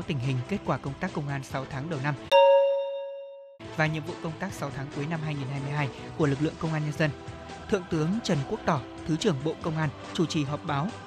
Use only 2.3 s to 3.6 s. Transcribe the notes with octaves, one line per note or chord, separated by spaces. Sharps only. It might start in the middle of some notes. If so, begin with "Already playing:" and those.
C#5 A#5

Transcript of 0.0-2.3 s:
tình hình kết quả công tác công an 6 tháng đầu năm